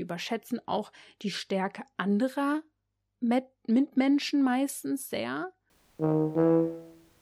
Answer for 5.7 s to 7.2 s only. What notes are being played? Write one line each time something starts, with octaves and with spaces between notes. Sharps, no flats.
D#3
E3